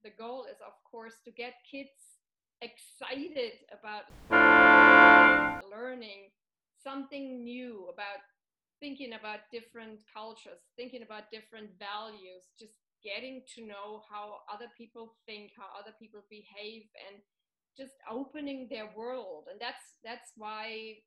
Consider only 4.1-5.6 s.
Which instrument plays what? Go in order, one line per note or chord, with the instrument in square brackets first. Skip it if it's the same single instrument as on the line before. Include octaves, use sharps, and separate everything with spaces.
[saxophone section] A2 F3 C4 D4 F5